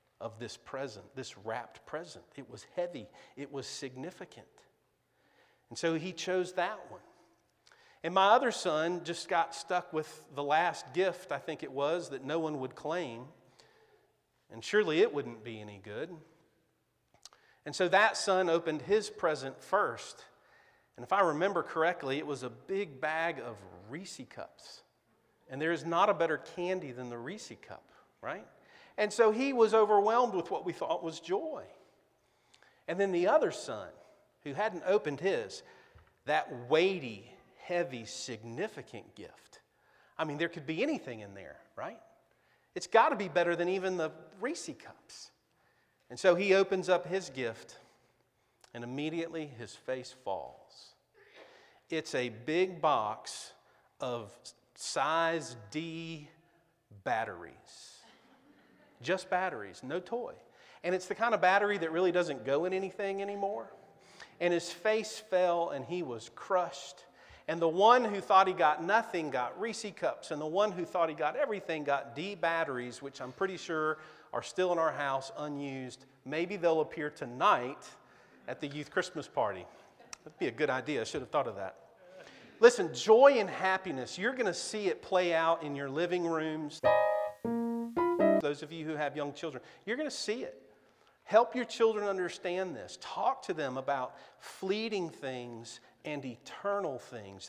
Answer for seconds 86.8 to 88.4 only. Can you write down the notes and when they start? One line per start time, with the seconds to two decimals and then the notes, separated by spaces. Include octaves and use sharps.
86.83 C5 D5 D#5 G#5 A#5 B5
87.45 A#3
87.97 F4 B5
88.19 G3 D4 E4 D#5 E5